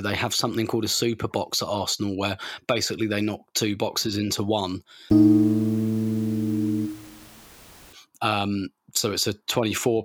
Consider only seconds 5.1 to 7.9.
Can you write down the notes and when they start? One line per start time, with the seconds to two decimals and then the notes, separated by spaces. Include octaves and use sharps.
5.11 A2 D#4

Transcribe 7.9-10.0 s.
Um, so it's a 24